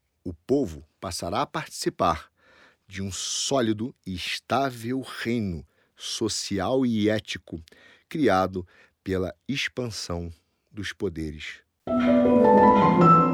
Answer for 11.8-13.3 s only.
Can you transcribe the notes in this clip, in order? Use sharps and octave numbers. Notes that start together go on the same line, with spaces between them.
B3 E5
D5
B3 B4
A3
A5
G#3
A5
A3 B5
G#3
E3 C6
F3
E3 E6